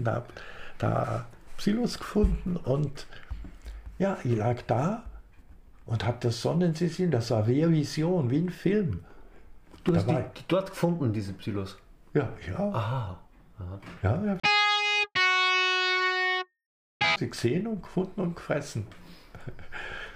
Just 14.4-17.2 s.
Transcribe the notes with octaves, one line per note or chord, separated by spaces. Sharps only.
G#4
F#4
E4 G#4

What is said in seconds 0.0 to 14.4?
und habe da Psilos gefunden und ja, ich lag da und habe das Sonnensystem, das war wie eine Vision, wie ein Film. du hast die, die dort gefunden, diese Psylos. Ja, ja, Aha. ja, ich habe